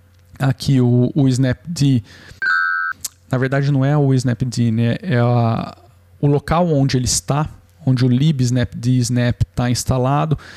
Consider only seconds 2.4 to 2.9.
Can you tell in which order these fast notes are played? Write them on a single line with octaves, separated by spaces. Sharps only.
G6 F#6 E6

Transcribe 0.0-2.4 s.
aqui o, o Snapd,